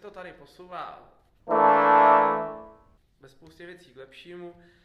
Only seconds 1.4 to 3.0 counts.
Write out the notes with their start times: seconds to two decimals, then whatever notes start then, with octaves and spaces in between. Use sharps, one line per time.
1.50 E3 A3 A#3 D4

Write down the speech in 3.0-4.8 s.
ve spoustě věcí k lepšímu,